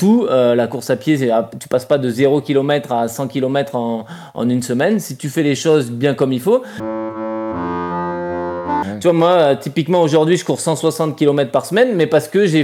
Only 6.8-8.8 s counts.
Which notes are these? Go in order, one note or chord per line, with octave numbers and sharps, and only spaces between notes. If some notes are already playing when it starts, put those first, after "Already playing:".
Already playing: A2
A2
F2
F3
F2
D4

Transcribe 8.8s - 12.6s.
tu vois, moi, typiquement aujourd'hui, je cours 160 km par semaine, mais parce que j'ai